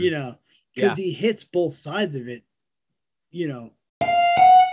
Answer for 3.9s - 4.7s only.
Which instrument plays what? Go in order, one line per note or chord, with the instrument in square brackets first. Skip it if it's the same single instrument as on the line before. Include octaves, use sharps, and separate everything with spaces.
[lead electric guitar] F5
F#5